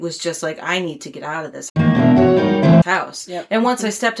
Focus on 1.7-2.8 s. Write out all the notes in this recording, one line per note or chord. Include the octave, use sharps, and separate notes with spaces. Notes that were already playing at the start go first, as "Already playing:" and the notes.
D#3 A#3
B2 D4 A#4 E5
F#4 C#5
G3 D#4 G4 A#4
D3 E3 G#3 A3 C4 E4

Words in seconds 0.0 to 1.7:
was just like, I need to get out of this